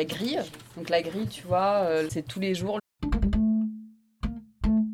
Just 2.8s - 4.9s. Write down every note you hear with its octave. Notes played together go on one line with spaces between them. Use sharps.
D4
A#3
G3
A3
A#3
A3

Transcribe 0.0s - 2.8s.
grille. Donc la grille, tu vois, euh, c'est tous les jours